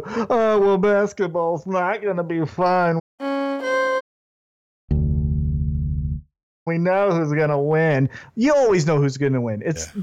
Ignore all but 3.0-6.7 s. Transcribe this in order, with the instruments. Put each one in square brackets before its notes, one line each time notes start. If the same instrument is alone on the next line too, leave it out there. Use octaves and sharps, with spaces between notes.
[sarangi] C#4
C5
[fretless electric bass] F1 D2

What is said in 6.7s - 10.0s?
We know who's going to win. You always know who's going to win. It's yeah.